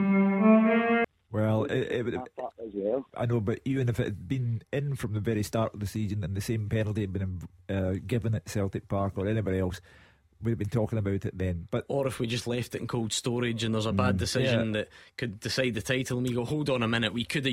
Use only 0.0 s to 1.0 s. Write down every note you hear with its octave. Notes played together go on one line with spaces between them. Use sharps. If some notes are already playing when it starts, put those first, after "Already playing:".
Already playing: G3
A3
A#3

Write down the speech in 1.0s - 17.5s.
Well, it, it would that part as well. I know, but even if it had been in from the very start of the season and the same penalty had been uh, given at Celtic Park or anywhere else, we'd have been talking about it then. But Or if we just left it in cold storage and there's a bad Mm, decision yeah. that could decide the title, and we go, hold on a minute, we could have